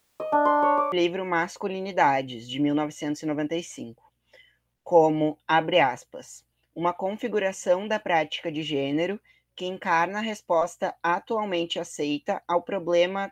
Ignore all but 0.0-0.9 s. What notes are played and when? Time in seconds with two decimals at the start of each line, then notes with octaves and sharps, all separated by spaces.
0.20 D#5
0.32 D4
0.45 C6
0.62 C#5
0.77 D6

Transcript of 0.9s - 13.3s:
livro Masculinidades, de 1995, como, abre aspas, uma configuração da prática de gênero que encarna a resposta atualmente aceita ao problema